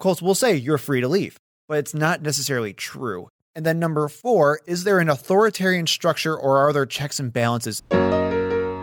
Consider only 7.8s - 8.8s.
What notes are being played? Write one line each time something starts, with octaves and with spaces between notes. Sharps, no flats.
F#2 F#3 A#3 C#5
D#5
A#4
A#4